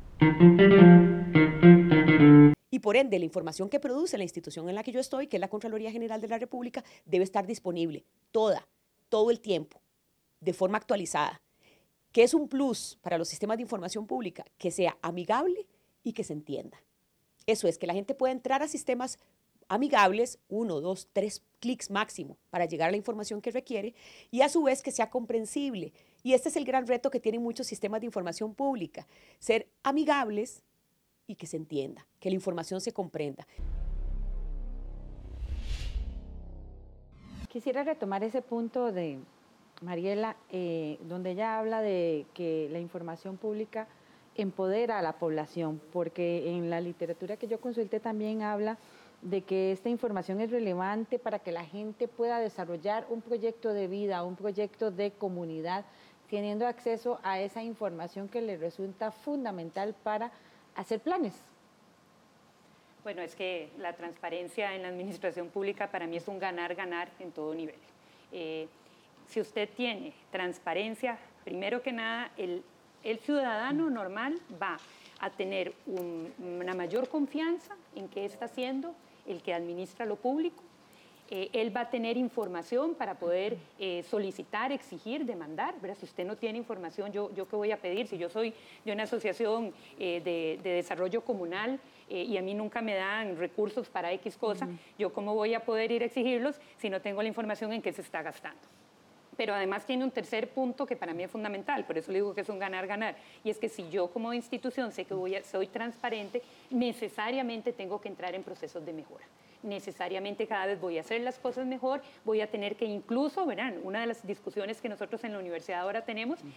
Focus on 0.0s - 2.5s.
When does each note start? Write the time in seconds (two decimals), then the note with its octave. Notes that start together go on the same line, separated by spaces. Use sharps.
0.22 D#3
0.40 F3
0.59 G3
0.71 G3
0.78 F3
1.35 D#3
1.63 F3
1.91 D#3
2.08 D#3
2.20 D3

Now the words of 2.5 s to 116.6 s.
Y por ende, la información que produce la institución en la que yo estoy, que es la Contraloría General de la República, debe estar disponible toda, todo el tiempo, de forma actualizada. ¿Qué es un plus para los sistemas de información pública? Que sea amigable y que se entienda. Eso es, que la gente pueda entrar a sistemas amigables, uno, dos, tres clics máximo para llegar a la información que requiere y a su vez que sea comprensible. Y este es el gran reto que tienen muchos sistemas de información pública, ser amigables, y que se entienda, que la información se comprenda. Quisiera retomar ese punto de Mariela, eh, donde ella habla de que la información pública empodera a la población, porque en la literatura que yo consulté también habla de que esta información es relevante para que la gente pueda desarrollar un proyecto de vida, un proyecto de comunidad, teniendo acceso a esa información que le resulta fundamental para hacer planes. Bueno, es que la transparencia en la administración pública para mí es un ganar-ganar en todo nivel. Eh, si usted tiene transparencia, primero que nada, el, ciudadano normal va a tener una mayor confianza en qué está haciendo el que administra lo público eh, él va a tener información para poder eh, solicitar, exigir, demandar. Si usted no tiene información, ¿yo, ¿yo qué voy a pedir? Si yo soy de una asociación eh, de, desarrollo comunal y a mí nunca me dan recursos para X cosa, ¿yo cómo voy a poder ir a exigirlos si no tengo la información en qué se está gastando? Pero además tiene un tercer punto que para mí es fundamental, por eso le digo que es un ganar-ganar, y es que si yo como institución sé que voy soy transparente, necesariamente tengo que entrar en procesos de mejora necesariamente cada vez voy a hacer las cosas mejor, voy a tener que incluso, verán, una de las discusiones que nosotros en la universidad ahora tenemos